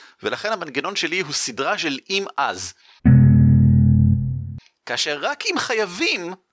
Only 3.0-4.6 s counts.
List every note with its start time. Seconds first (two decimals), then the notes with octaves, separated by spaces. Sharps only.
3.06 F#1 C3 G#3 B3